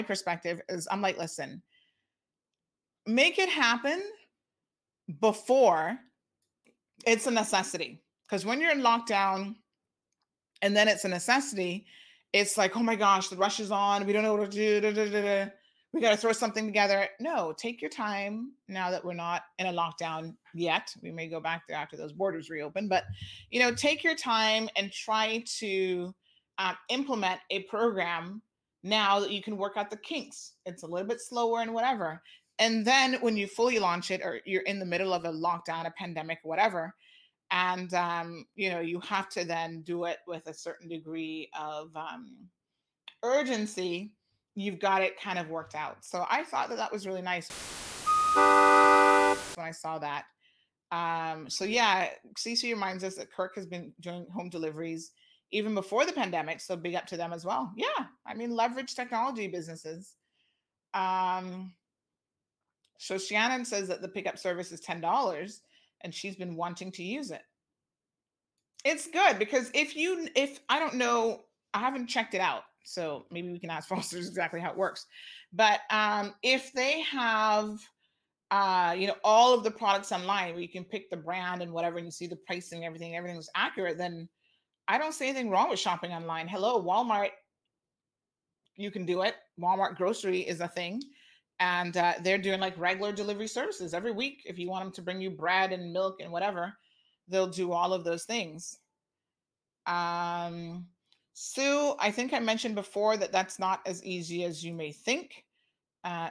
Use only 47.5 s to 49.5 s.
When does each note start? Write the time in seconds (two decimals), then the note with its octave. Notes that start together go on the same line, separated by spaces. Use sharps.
48.06 D#6
48.36 D4 G4 B4